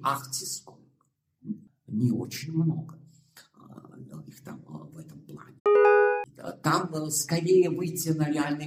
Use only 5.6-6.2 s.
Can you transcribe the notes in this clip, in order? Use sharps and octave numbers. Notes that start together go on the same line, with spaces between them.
G#4
B4
G#5